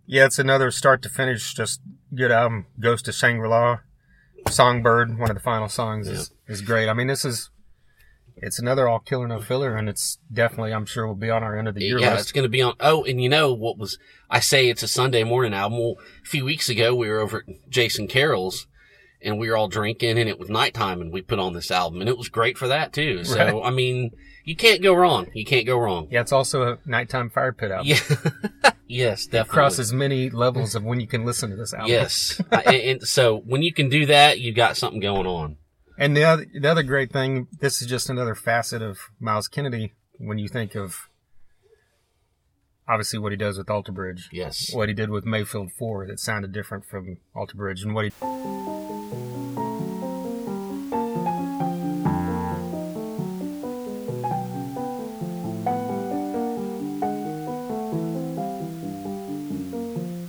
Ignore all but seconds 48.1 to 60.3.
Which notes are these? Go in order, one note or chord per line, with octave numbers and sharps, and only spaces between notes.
C4 A5
G3
D#4
G#3
B2
C#4
A3 A#5
F#3
C4
A#3
G3
C#4
A#3 A5
F3
G#5
C#4
F3 G5
D3
F2
A#3
F3
D#4
A3
F#3
D4
B3
G#3
B2
G#5
F#3 G5
C#3
B3
A3
F3
A2
B3 F#5
G3
D4
A#3
G3
D3
G#3 F#5
D#3
B3
A3
E3
C4
G3 F5
E3
G2
G3
D3
F#2
A#3
F3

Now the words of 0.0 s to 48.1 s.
Yeah, it's another start to finish, just good album. Ghost of Shangri-La. Songbird, one of the final songs, is, is great. I mean, this is, it's another all killer, no filler, and it's definitely, I'm sure, will be on our end of the year yeah, list. it's going to be on. Oh, and you know what was, I say it's a Sunday morning album. Well, a few weeks ago we were over at Jason Carroll's and we were all drinking and it was nighttime and we put on this album and it was great for that too. So, Right. I mean, you can't go wrong. You can't go wrong. Yeah, it's also a nighttime fire pit album. Yeah. yes, definitely. crosses many levels of when you can listen to this album. Yes. I- and, and so when you can do that, you've got something going on. And the other, the other great thing, this is just another facet of Myles Kennedy when you think of obviously what he does with Alter Bridge, Yes. what he did with Mayfield 4 that sounded different from Alter Bridge, and what he